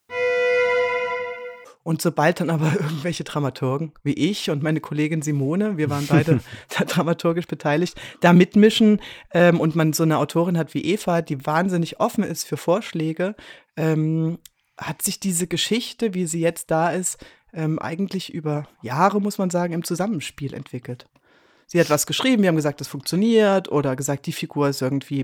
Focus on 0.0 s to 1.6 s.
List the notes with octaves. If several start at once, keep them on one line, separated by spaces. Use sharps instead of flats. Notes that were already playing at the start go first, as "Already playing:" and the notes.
B4 F5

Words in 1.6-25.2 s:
Und sobald dann aber irgendwelche Dramaturgen, wie ich und meine Kollegin Simone, wir waren beide dramaturgisch beteiligt, da mitmischen ähm, und man so eine Autorin hat wie Eva, die wahnsinnig offen ist für Vorschläge, ähm, hat sich diese Geschichte, wie sie jetzt da ist, ähm, eigentlich über Jahre, muss man sagen, im Zusammenspiel entwickelt. sie hat was geschrieben, wir haben gesagt, das funktioniert oder gesagt, die Figur ist irgendwie,